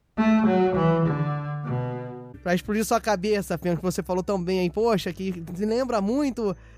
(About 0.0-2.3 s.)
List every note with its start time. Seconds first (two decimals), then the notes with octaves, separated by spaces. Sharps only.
0.17 A3
0.47 F#3
0.76 E3
1.06 D3
1.64 B2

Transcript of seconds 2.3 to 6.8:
Pra explodir sua cabeça, Fênix, que você falou tão bem aí, poxa, que se lembra muito